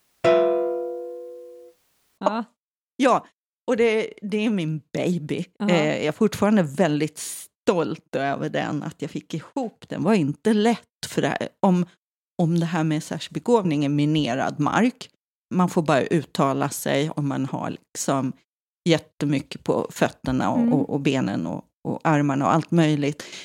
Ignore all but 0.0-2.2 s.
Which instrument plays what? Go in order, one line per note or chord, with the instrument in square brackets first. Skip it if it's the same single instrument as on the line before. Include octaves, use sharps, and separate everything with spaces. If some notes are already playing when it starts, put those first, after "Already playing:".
[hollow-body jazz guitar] F4 B4 E5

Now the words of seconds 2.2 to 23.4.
Ja. ja. Och det, det är min baby. Ja. Eh, jag är fortfarande väldigt stolt över den, att jag fick ihop den. Var inte lätt, för det här, om, om det här med särskild begåvning är minerad mark. Man får bara uttala sig om man har liksom jättemycket på fötterna och, Mm. och, och benen och, och armarna och allt möjligt.